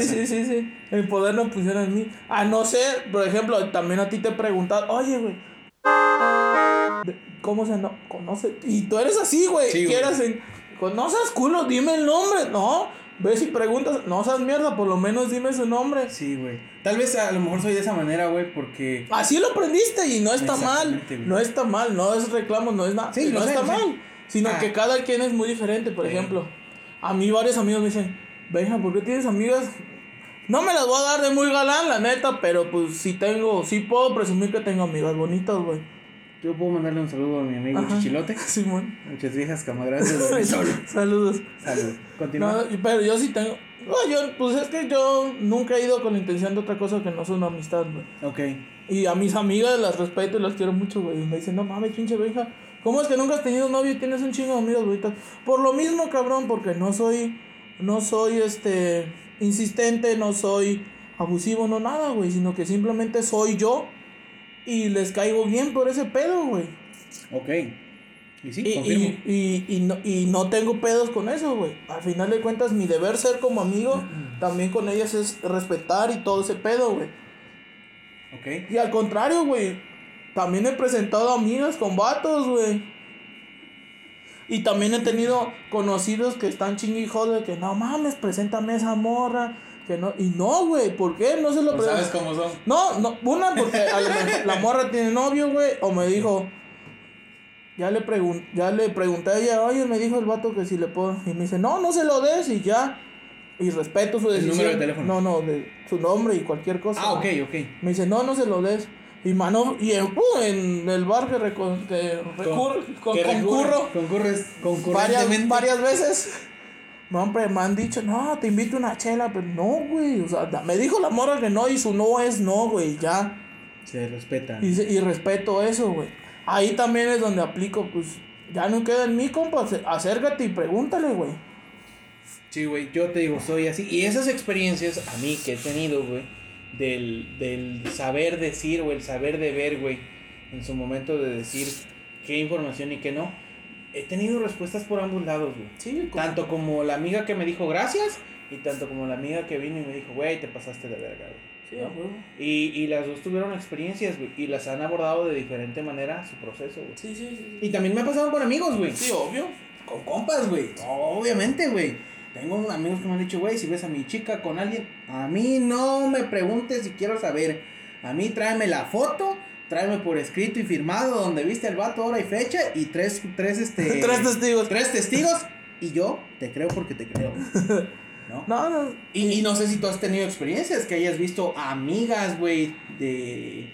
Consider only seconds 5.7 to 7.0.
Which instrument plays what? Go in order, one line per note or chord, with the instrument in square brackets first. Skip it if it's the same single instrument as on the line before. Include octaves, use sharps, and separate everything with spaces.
[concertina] D4 G#4 C5
A#3 G#4 C5
D#4 G#4 A#4
G#3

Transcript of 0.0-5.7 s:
Sí, sí, sí, sí. El poder no funciona en mí. A no ser, por ejemplo, también a ti te preguntan, oye, güey,